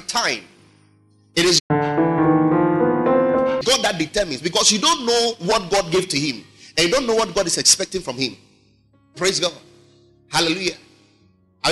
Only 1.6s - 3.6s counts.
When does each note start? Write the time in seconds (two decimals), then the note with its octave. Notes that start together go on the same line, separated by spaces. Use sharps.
1.70 D3
1.97 E3
2.18 D#3
2.24 E3
2.51 F3
2.80 B3
3.06 C4
3.34 C4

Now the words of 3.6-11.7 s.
God that determines because you don't know what God gave to him and you don't know what God is expecting from him. Praise God. Hallelujah. Are